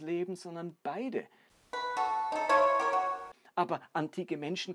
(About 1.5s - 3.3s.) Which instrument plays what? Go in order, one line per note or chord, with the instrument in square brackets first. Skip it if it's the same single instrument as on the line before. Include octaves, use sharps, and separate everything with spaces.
[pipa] B4
F#4 A4
D#4 A4
E4 F4 C#5
G4 A#4 C#5
F#4